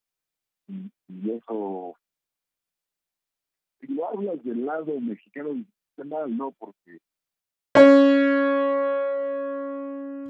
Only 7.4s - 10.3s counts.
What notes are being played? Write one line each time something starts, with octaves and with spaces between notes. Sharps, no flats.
C#4 C#5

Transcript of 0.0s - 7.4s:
y, eso si lo hablas del lado mexicano mal no porque